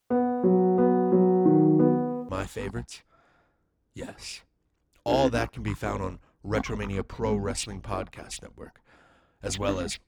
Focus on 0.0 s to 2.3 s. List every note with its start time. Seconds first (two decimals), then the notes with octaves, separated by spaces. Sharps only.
0.10 B3
0.43 F#3
0.78 B3
1.12 F#3
1.45 D#3
1.79 B3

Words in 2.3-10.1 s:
my favorites. Yes. All that can be found on Retromania Pro Wrestling Podcast Network, as well as